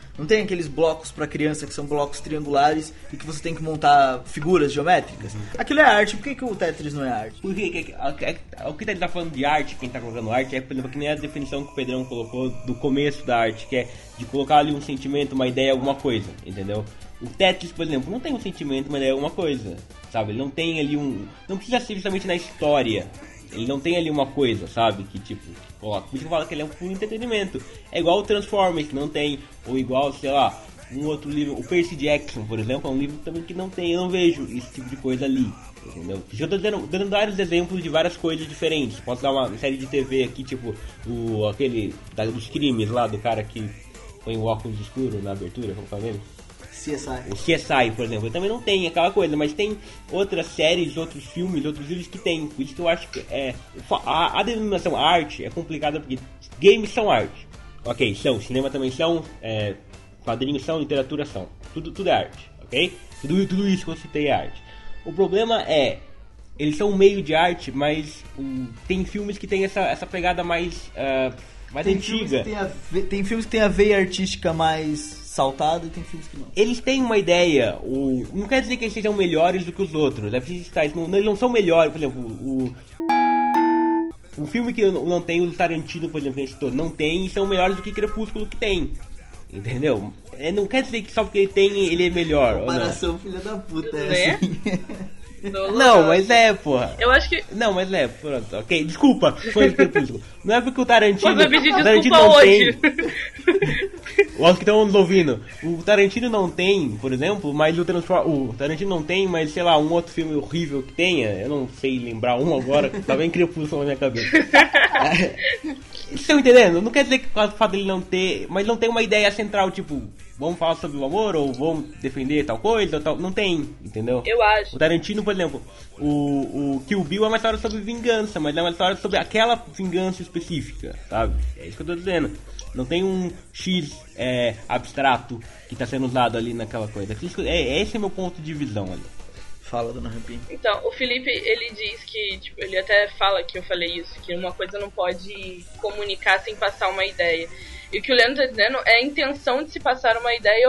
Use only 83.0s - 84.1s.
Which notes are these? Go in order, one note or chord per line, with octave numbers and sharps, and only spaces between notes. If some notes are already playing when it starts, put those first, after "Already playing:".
Already playing: E4
B3 G#5
E4 A5